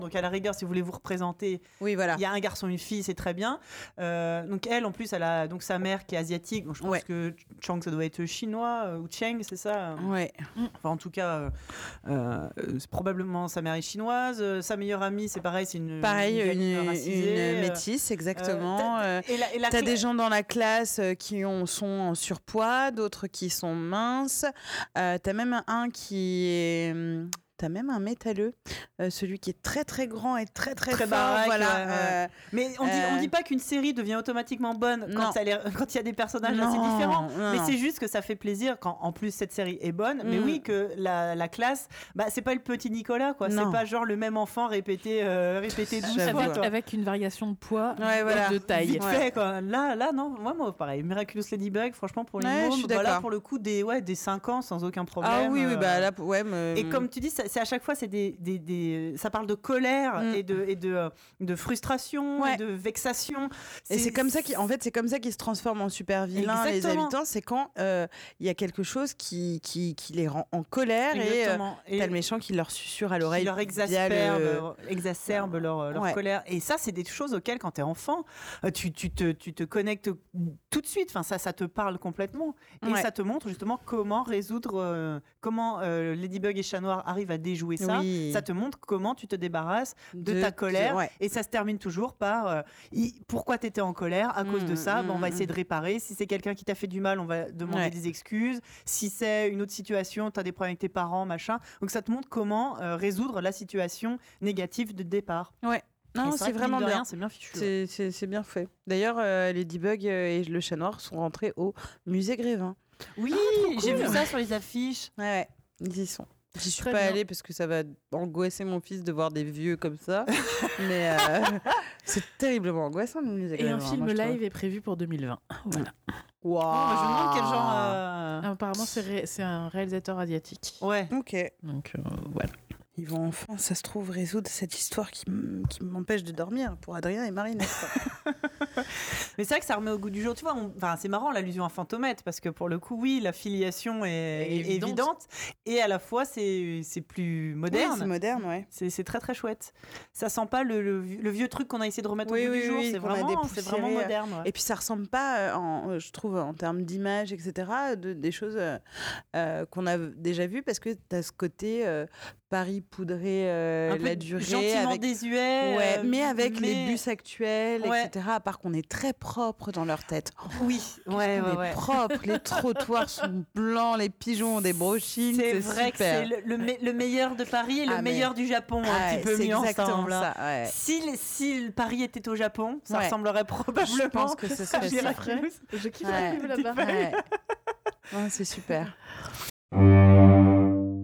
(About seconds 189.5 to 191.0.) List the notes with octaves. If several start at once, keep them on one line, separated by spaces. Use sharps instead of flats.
G2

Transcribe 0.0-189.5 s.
Donc, à la rigueur, si vous voulez vous représenter, Oui, voilà. il y a un garçon, une fille, c'est très bien. Euh, donc elle, en plus, elle a donc sa mère qui est asiatique. Donc je pense Ouais. que Chang, ça doit être chinois euh, ou Cheng, c'est ça. Ouais. Enfin, en tout cas, probablement sa mère est chinoise. Sa meilleure amie, c'est pareil, c'est une Pareil, une, une Euh, métisse, exactement. t'as- des gens dans la classe qui ont, sont en surpoids, d'autres qui sont minces. T'as même un qui est. T'as même un métalleux, euh, celui qui est très très grand et très très, Très fort. baraque, voilà. euh, Mais on dit, on Euh, dit pas qu'une série devient automatiquement bonne quand il y a des personnages assez différents. non, Mais c'est juste que ça fait plaisir quand en plus cette série est bonne. Mais Mm. oui, que la, la classe, bah, c'est pas le petit Nicolas, quoi. C'est pas genre le même enfant répété, euh, répété 12 J'avoue. fois. avec, avec une variation de poids Ouais, voilà. de taille. Vite Ouais. fait, quoi. Là, là, non, moi, moi, pareil. Miraculous Ladybug, franchement, pour les Ouais, je mômes, suis voilà, d'accord. pour le coup, des, ouais, des 5 ans sans aucun problème. Ah oui, oui, bah là, ouais. me- Et comme tu dis, ça, c'est à chaque fois, c'est des, des, des- ça parle de colère Mm. et de et de, euh, de frustration Ouais. et de vexation. Et c'est comme ça qu'il, en fait, c'est comme ça qu'ils se transforment en super vilains les habitants. C'est quand euh, il y a quelque chose qui, qui, qui les rend en colère et euh, Exactement. Et- t'as le méchant qui leur susurre à qui l'oreille. leur exacerbe, le- euh, exacerbe leur, leur Ouais. colère. Et ça, c'est des choses auxquelles, quand tu es enfant, euh, tu, tu, te, tu te connectes tout de suite. Enfin, ça, ça te parle complètement. Et ça te montre justement comment résoudre, euh, comment euh, Ladybug et Chat Noir arrivent à déjouer ça. Oui. Ça te montre comment tu te débarrasses de, De- ta colère. ouais. Et ça se termine toujours par euh, pourquoi tu étais en colère à cause de Mm, ça? mm, Bon, on va mm. essayer de réparer. Si c'est quelqu'un qui t'a fait du mal, on va demander Ouais. des excuses. Si c'est une autre situation, tu as des problèmes avec tes parents, machin. Donc ça te montre comment euh, résoudre la situation négative de départ. Ouais. Non, c'est vraiment bien. C'est bien fichu. C'est, bien fait. D'ailleurs, euh, Ladybug euh, et le chat noir sont rentrés au musée Grévin. Oui, j'ai vu ça sur les affiches. Ouais, ouais, ils y sont. J'y suis Très pas bien. allée parce que ça va angoisser mon fils de voir des vieux comme ça. mais euh, c'est terriblement angoissant musée Et un film moi, live est prévu pour 2020. Voilà. Waouh. Oh, je me demande quel genre. euh, Apparemment, c'est ré- c'est un réalisateur asiatique. Ouais. Ok. Donc euh, voilà. Ils vont enfin, ça se trouve, résoudre cette histoire qui, m'empêche de dormir pour Adrien et Marine. Mais c'est vrai que ça remet au goût du jour. Tu vois, on- enfin, c'est marrant l'allusion à Fantomètre parce que pour le coup, oui, la filiation est, évidente. évidente et à la fois c'est c'est plus moderne. c'est moderne, ouais. c'est très très chouette. Ça sent pas le, le vieux- le vieux truc qu'on a essayé de remettre Oui, au goût oui, du jour. oui, c'est vraiment, c'est vraiment moderne. ouais. Et puis ça ressemble pas, euh, en, euh, je trouve, en termes d'image, etc., de, des choses euh, euh, qu'on a déjà vues parce que tu as ce côté euh, Paris poudré, euh, Un la durée. gentiment avec... désuet. Ouais, euh, mais avec les bus actuels, Ouais. etc., à part qu'on est très propre dans leur tête. Oui, ouais, on ouais, est ouais. propre, les trottoirs sont blancs, les pigeons ont des brochines, C'est vrai que c'est le, le me- le meilleur de Paris et le Ah, mais- meilleur du Japon, un Ouais, petit peu c'est mis exactement ensemble. hein. ça, ouais. Si, le- si le Paris était au Japon, ça Ouais. ressemblerait probablement. Je pense que ce serait ça. Je kiffe Ouais. vivre là-bas. C'est super.